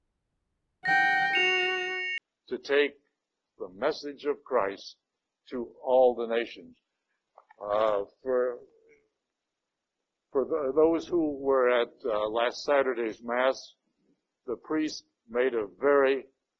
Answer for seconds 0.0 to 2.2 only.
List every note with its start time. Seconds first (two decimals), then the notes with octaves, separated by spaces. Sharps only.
0.85 F#5 G5 A#6
1.33 F#4 C#7 F7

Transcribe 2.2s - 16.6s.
to take the message of Christ to all the nations. Uh, for for the, those who were at uh, last Saturday's Mass, the priest made a very